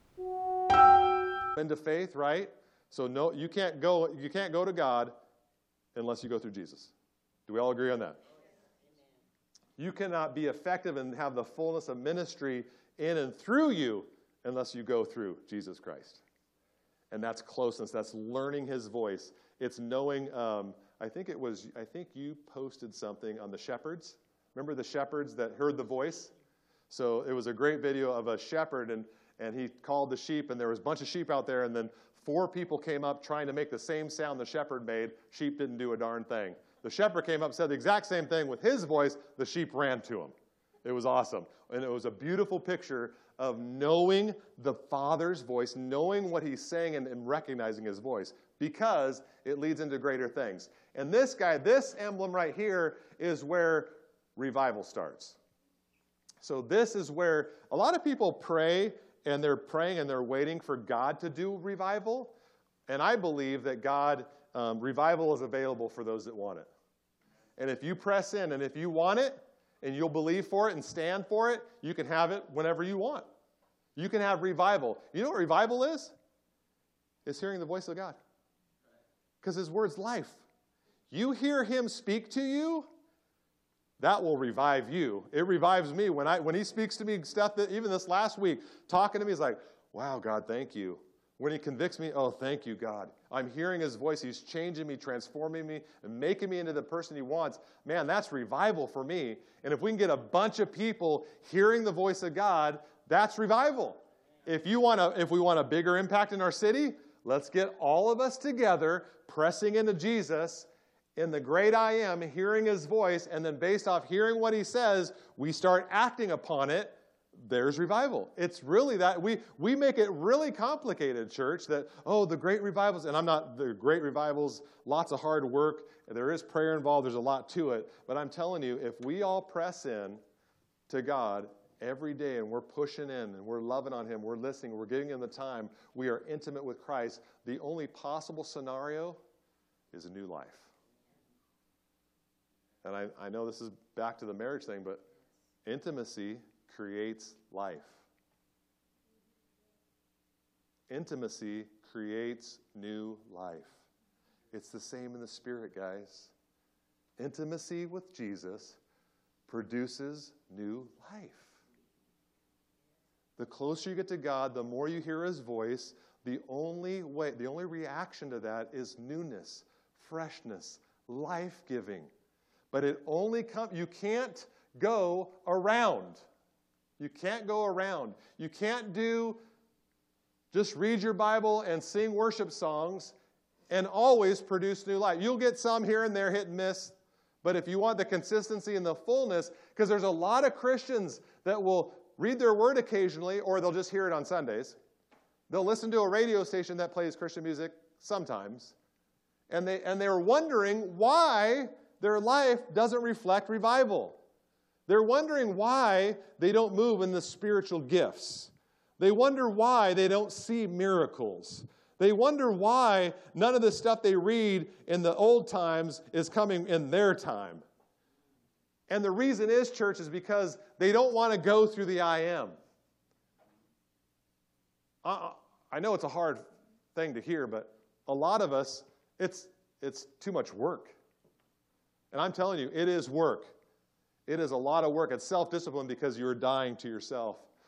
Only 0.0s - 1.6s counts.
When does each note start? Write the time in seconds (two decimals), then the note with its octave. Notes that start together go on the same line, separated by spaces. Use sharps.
0.20 F#4
0.70 G5 E6